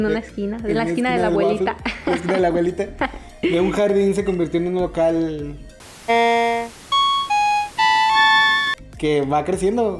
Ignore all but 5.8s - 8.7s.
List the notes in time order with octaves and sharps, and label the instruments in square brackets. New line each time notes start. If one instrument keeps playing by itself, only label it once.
[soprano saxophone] A#3
C#6
G#5
[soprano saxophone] A5 [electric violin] B5
[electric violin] C#6 A6